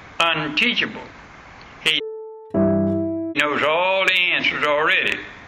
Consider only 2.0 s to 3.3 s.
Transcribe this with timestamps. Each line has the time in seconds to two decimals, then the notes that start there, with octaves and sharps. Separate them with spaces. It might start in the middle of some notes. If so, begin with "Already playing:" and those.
Already playing: A4
2.54 G2 E3 G3 E4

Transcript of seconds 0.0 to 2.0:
unteachable. He